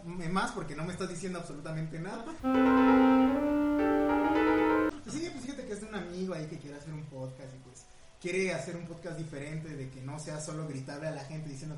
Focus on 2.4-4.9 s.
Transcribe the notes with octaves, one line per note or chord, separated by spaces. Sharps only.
C4
A4 B4
A#4 C5
A4 B4
G#4 A#4
C#4
D4
G4 A4
G#4 A#4
D#4 G#4 A#4
A4 B4
G#4 A#4
A4 B4
A#4 C5